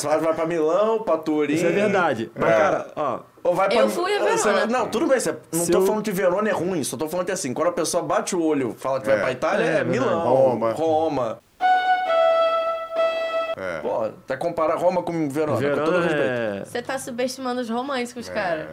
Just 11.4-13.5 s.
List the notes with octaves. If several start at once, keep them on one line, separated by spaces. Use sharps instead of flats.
F#5
E5
E5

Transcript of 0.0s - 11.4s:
Você fala que vai pra Milão, pra Turim. Isso é verdade. Mas, É. cara, ó, Ou vai pra... Eu fui a Verona. Você- Não, tudo bem. Você... Não Se tô eu- falando que Verona é ruim, só tô falando que assim, quando a pessoa bate o olho fala que vai É. pra Itália, é, É. Milão, Roma. Roma.